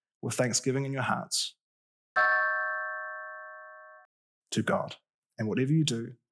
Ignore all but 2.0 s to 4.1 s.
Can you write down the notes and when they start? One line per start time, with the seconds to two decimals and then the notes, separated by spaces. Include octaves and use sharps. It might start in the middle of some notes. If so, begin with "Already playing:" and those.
2.16 D#5 F#5 C#6 E6 G6 A6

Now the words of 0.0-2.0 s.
with thanksgiving in your hearts